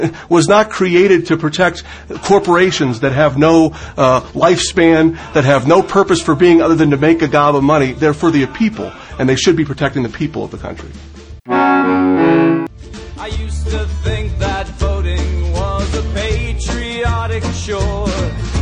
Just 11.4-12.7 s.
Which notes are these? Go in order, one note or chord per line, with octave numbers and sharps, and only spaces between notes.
B2 F#3 C#4
F#2
C#3 E3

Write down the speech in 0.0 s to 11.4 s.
was not created to protect corporations that have no uh, lifespan, that have no purpose for being other than to make a gob of money. They're for the people and they should be protecting the people of the country.